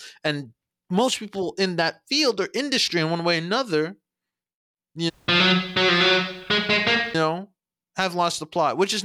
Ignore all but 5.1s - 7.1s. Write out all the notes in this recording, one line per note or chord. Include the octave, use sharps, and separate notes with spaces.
F3
F#3
F#3
F3
F#3
G#3
G#3
A#3